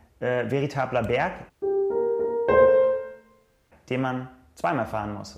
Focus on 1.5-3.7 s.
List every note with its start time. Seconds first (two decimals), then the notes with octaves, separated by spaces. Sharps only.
1.62 G4
1.90 A#4
2.19 A#4
2.48 A3 C5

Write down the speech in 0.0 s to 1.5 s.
äh, veritabler Berg,